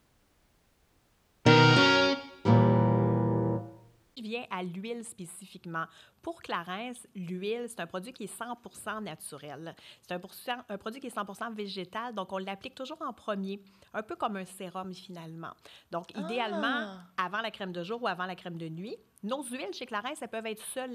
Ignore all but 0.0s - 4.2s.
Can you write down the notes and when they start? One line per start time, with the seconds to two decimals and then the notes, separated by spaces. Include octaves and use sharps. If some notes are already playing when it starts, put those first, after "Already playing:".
1.46 B2 D#3 B3 A#4
1.76 F#2 C#4
2.45 D#2 A#2 E3 G3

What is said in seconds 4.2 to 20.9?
je viens à l'huile spécifiquement, pour Clarence, l'huile, c'est un produit qui est 100% naturel. C'est un, un, produit qui est 100% végétal, donc on l'applique toujours en premier, un peu comme un sérum finalement. Donc, ah! idéalement, avant la crème de jour ou avant la crème de nuit. Nos huiles chez Clarence, elles peuvent être seules